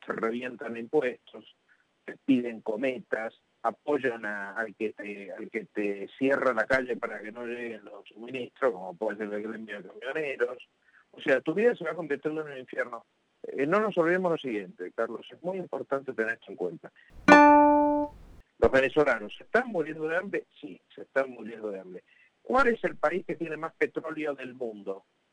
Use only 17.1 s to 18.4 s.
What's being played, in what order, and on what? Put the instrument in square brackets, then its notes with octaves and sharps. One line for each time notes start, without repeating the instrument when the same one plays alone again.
[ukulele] D4 A5